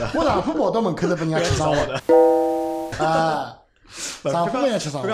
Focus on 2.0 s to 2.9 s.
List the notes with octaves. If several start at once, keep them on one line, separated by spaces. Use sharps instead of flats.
E4 B4 D#5 G5